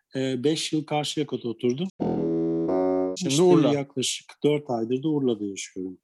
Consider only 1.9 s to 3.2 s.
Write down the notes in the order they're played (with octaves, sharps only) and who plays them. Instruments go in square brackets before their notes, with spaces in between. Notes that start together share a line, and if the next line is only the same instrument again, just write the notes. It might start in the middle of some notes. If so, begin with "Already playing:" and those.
[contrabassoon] E1
E2
F#2